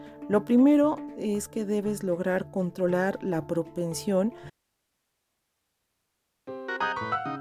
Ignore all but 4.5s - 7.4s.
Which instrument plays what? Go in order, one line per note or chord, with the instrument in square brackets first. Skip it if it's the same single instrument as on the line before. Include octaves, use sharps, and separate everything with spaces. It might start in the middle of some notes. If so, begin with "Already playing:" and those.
[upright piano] C4 G4
[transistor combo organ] F#4 A#4
[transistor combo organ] G#4 D#5 F#5 [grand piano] A#5 D#6 G6
[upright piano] A2 C#6 [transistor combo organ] B4
[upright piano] F5 F#5 E6 [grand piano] F#6
[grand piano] C#3 [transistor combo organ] D#4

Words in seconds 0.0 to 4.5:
Lo primero es que debes lograr controlar la propensión